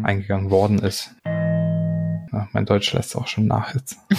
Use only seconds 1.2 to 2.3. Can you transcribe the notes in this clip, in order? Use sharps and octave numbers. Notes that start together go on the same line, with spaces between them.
G#2 E3 D#5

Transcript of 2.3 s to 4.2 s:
Ja, mein Deutsch lässt auch schon nach jetzt.